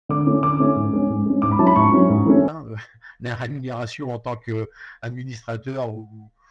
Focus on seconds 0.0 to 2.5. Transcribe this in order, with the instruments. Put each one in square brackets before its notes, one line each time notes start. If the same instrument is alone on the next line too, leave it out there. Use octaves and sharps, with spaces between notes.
[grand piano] D3 D6
A3 C#4 E4
D3 D6
A3 C#4 E4
G#2
G#3 C#4
G#2
G#3 C#4
G#2 D6
B5
F#3 C#4 E4 A5
B5
G#2 C#6
F#3 C#4 E4
G#2
E3 A3 C#4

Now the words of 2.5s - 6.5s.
Hein. La rémunération en tant qu'administrateur ou,